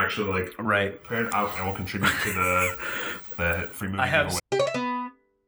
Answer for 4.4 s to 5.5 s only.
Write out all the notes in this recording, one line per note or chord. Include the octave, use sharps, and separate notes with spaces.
G4
C#5
E5
B3